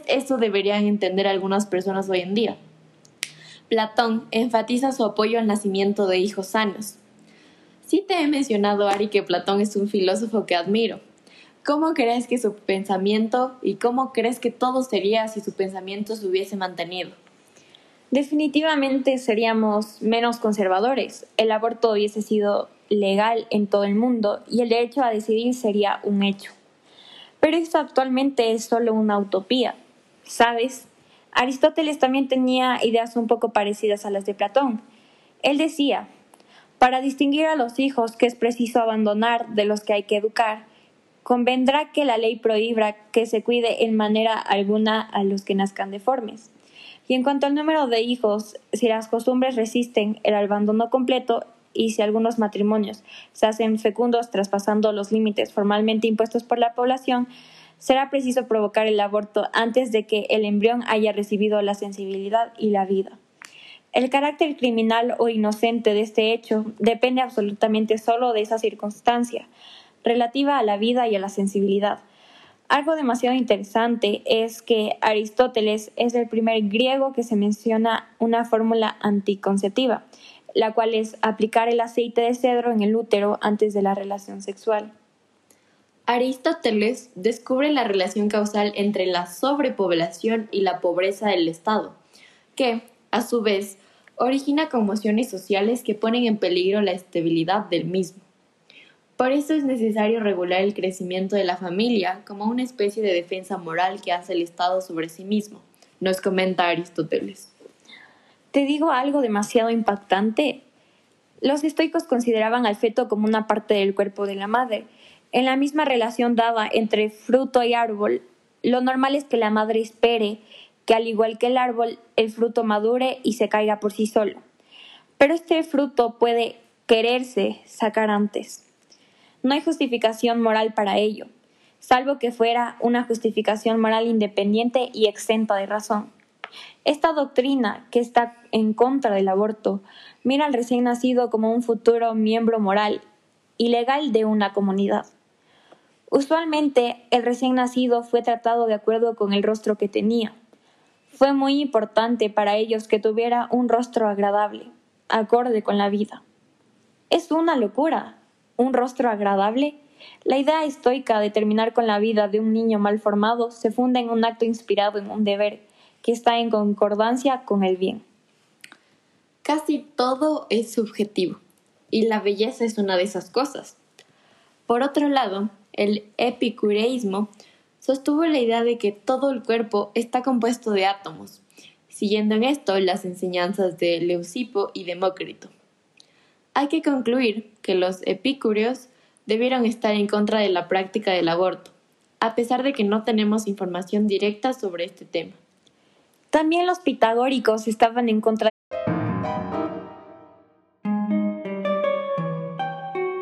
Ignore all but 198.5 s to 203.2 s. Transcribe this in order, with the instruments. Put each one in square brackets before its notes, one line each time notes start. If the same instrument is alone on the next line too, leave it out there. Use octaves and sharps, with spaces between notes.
[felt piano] C5 D#5 E5
A#1 A2 D#3
F#2
D#5 F#5 G5 B5
F#2
D#4 E4 G4 A#4
[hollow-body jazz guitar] G#3
D#4
G3
D5
C#5
E3
G5
F#4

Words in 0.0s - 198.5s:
eso deberían entender algunas personas hoy en día. Platón enfatiza su apoyo al nacimiento de hijos sanos. Sí te he mencionado, Ari, que Platón es un filósofo que admiro. ¿Cómo crees que su pensamiento y cómo crees que todo sería si su pensamiento se hubiese mantenido? Definitivamente seríamos menos conservadores. El aborto hubiese sido legal en todo el mundo y el derecho a decidir sería un hecho. Pero esto actualmente es solo una utopía. ¿Sabes? Aristóteles también tenía ideas un poco parecidas a las de Platón. Él decía, para distinguir a los hijos que es preciso abandonar de los que hay que educar, convendrá que la ley prohíba que se cuide en manera alguna a los que nazcan deformes. Y en cuanto al número de hijos, si las costumbres resisten el abandono completo y si algunos matrimonios se hacen fecundos traspasando los límites formalmente impuestos por la población, será preciso provocar el aborto antes de que el embrión haya recibido la sensibilidad y la vida. El carácter criminal o inocente de este hecho depende absolutamente solo de esa circunstancia, relativa a la vida y a la sensibilidad. Algo demasiado interesante es que Aristóteles es el primer griego que se menciona una fórmula anticonceptiva, la cual es aplicar el aceite de cedro en el útero antes de la relación sexual. Aristóteles descubre la relación causal entre la sobrepoblación y la pobreza del Estado, que, a su vez, origina conmociones sociales que ponen en peligro la estabilidad del mismo. Por eso es necesario regular el crecimiento de la familia como una especie de defensa moral que hace el Estado sobre sí mismo, nos comenta Aristóteles. Te digo algo demasiado impactante. Los estoicos consideraban al feto como una parte del cuerpo de la madre. En la misma relación dada entre fruto y árbol, lo normal es que la madre espere que al igual que el árbol, el fruto madure y se caiga por sí solo. Pero este fruto puede quererse sacar antes. No hay justificación moral para ello, salvo que fuera una justificación moral independiente y exenta de razón. Esta doctrina, que está en contra del aborto, mira al recién nacido como un futuro miembro moral y legal de una comunidad. Usualmente, el recién nacido fue tratado de acuerdo con el rostro que tenía, fue muy importante para ellos que tuviera un rostro agradable, acorde con la vida. Es una locura. ¿Un rostro agradable? La idea estoica de terminar con la vida de un niño mal formado se funda en un acto inspirado en un deber está en concordancia con el bien. Casi todo es subjetivo, y la belleza es una de esas cosas. Por otro lado, el epicureísmo sostuvo la idea de que todo el cuerpo está compuesto de átomos, siguiendo en esto las enseñanzas de Leucipo y Demócrito. Hay que concluir que los epicúreos debieron estar en contra de la práctica del aborto, a pesar de que no tenemos información directa sobre este tema. También los pitagóricos estaban en contra